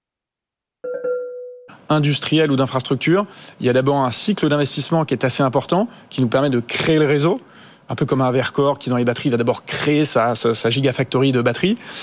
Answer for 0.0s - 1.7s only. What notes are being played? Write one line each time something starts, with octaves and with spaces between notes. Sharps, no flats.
B4
C#5
B4